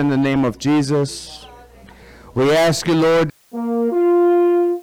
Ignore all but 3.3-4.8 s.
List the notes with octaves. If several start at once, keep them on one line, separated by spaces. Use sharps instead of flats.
A#3
F4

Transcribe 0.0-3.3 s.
in the name of Jesus. We ask you, Lord,